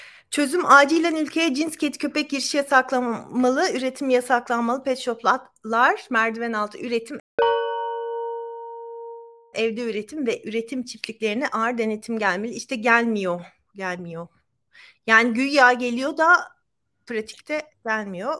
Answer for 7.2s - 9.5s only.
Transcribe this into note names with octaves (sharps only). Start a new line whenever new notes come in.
A#4 A#5